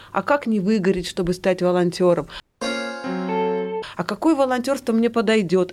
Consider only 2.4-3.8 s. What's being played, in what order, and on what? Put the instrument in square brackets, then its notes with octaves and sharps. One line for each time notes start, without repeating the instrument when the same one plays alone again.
[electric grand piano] A#3 [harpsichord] C#4 F4 C5
[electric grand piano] F#3 C4
[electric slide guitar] A4